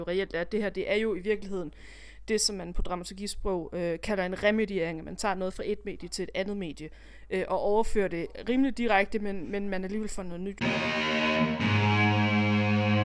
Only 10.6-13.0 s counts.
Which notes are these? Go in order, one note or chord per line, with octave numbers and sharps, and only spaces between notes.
D#2 D#5
G#2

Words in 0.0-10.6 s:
reelt er. Det her, det er jo i virkeligheden det, som man på dramaturgisprog øh, kalder en remediering. Man tager noget fra et medie til et andet medie øh, og overfører det rimelig direkte, men, men man alligevel får noget nyt